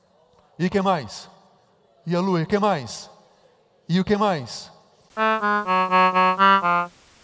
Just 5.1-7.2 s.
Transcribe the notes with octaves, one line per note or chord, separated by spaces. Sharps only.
A3
G#3
F#3
F#3
F#3
G3
F3